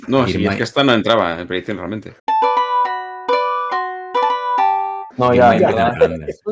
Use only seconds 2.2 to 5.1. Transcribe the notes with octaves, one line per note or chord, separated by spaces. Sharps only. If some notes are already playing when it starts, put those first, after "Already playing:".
A5
B4 D5
B5
F#4 B5
B4 D5 D6
F#4 C6
B4 D5 B5
A5
B5
G4 A5